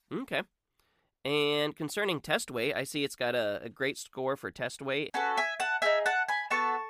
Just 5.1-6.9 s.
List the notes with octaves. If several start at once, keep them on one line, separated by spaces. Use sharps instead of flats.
C#4 F#4 A4 B4
E5 G#5
F#5 A5
D#4 G#4 E5 G#5
F#5 A5
G#5 B5
B3 F#4 A4 A5 C#6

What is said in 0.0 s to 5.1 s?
Okay. And concerning test weight, I see it's got a, a, great score for test weight,